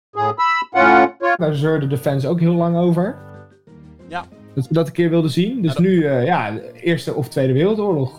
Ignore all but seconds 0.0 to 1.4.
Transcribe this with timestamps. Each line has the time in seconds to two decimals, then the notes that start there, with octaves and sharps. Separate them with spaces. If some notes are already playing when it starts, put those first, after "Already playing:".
0.16 A2 G#4
0.39 B5 E6
0.75 A2 C#4 F4 F#5
1.23 F4 C#5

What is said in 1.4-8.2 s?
Daar zeurden de fans ook heel lang over. Ja. Dat ze dat een keer wilden zien. Dus dat- nu, eh, ja, Eerste of Tweede Wereldoorlog.